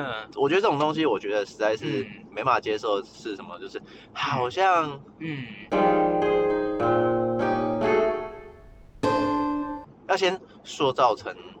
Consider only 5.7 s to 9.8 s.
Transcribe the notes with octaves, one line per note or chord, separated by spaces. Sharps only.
D#3 F3 G3 G#3
G#4 C5
D#4
A#2 C4
C#4 D#4 G4
A3 F#4 G#4 A4
D4 C5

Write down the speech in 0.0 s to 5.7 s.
我觉得这种东西，我觉得实在是嗯。没办法接受，是什么？就是好像嗯